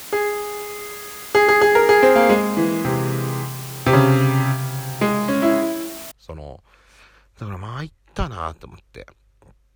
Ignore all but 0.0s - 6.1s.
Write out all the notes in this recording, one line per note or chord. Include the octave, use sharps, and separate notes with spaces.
G#4
G#4
G#4
G#4
A#4
G#4
C4
A#3
G#3
E3
C3
C3
C#3
G#3
C#4
E4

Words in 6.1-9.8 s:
その、だから参ったなと思って。